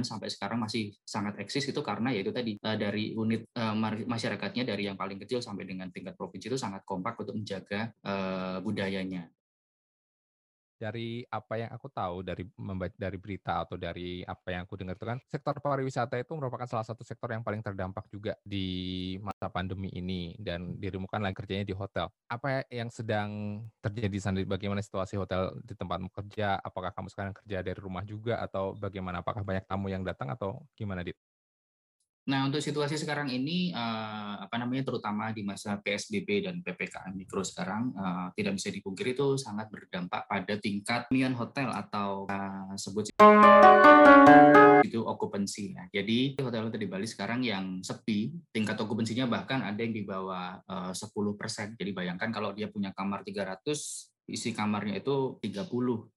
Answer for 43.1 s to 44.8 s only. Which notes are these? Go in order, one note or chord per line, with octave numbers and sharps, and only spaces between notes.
G#3
D5
F#4
D4
C#4
D3
G#4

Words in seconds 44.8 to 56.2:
itu okupansi. Nah, jadi hotel-hotel di Bali sekarang yang sepi, tingkat okupansinya bahkan ada yang di bawah eh, 10%. Jadi bayangkan kalau dia punya kamar 300, isi kamarnya itu 30.